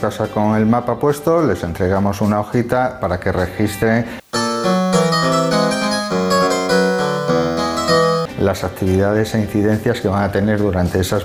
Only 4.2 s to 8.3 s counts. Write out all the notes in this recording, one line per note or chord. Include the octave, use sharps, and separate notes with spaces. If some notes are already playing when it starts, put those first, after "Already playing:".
A#2 A4
F#3
E3 A#4
D#5
C3
E5
G#3 F#5
G5
G#3
G#5
F#2
C#5
F#2
C5
F#3 B4
D3
E2
G#3
E5
E3 D#5